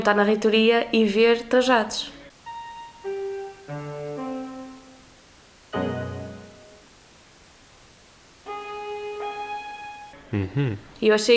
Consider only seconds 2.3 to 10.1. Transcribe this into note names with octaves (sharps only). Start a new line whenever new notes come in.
A#5
G4
D3
C4
F#2 B2 F#3 G#3 D#5 F#6
G#4
G#5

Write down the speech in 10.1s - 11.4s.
Uhum. E eu achei